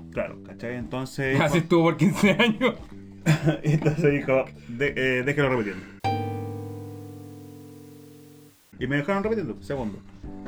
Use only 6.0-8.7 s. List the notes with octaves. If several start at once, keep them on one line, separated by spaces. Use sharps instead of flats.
G#2 D3 A#3 B3 G5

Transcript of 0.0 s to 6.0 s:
Claro, ¿cachai? Entonces, Así estuvo por 15 años. entonces dijo, de, eh, déjelo repitiendo.